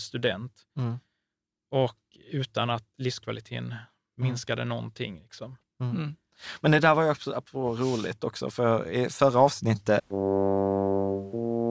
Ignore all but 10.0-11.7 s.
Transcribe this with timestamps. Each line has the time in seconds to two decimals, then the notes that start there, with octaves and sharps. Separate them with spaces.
10.12 G2
11.34 A#2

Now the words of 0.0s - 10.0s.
student Mm. och utan att livskvaliteten minskade någonting. Liksom. Mm. Men det där var ju också apropå roligt också, för i förra avsnittet,